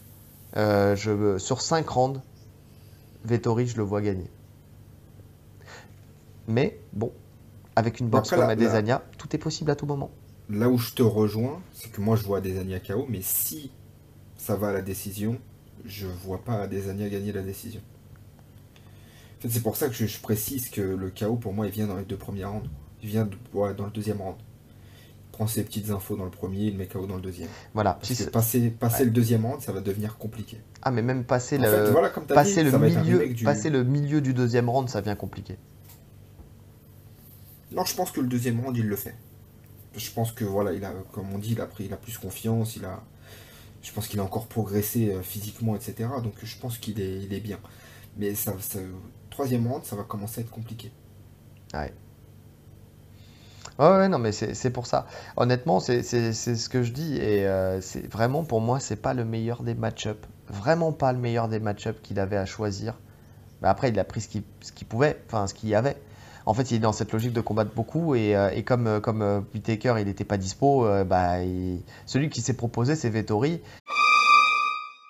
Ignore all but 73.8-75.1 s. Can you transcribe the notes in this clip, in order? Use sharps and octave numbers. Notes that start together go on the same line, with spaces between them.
D6 D#6